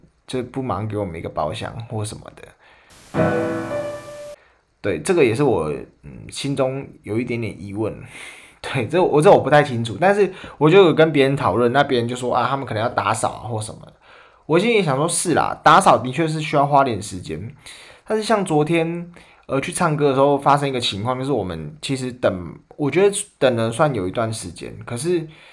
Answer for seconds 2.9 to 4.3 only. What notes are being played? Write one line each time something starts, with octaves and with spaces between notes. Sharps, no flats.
C2 A2 E3 B4 D5 D#5
D5